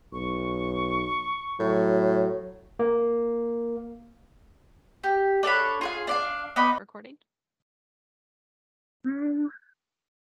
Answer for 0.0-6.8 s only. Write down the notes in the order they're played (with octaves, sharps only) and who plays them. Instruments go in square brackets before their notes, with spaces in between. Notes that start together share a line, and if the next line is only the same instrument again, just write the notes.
[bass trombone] B1 [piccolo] C#6
[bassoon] A2 [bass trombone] F#3
[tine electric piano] A#3
[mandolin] G4
D4 A4 C#5 B5
F4 G#4 F5
D4 D5 F5
B3 D#4 D5 B5